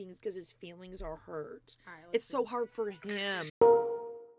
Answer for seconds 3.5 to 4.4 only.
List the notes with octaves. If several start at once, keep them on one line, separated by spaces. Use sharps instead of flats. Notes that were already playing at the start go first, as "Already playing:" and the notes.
A#4